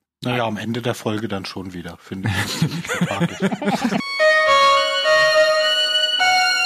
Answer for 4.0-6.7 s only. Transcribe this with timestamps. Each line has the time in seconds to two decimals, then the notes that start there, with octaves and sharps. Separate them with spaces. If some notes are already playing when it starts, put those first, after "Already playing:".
Already playing: C#6
4.19 D#5
4.47 C#5 F6
4.76 F#6
5.04 D#5 F6
5.62 F#6
6.20 F#5 F6